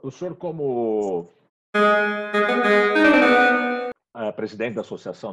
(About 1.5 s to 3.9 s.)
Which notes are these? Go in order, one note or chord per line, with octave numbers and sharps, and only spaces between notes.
G#3
G#3
B3
G#3
D#4
D4
C4
B3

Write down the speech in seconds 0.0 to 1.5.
o senhor, como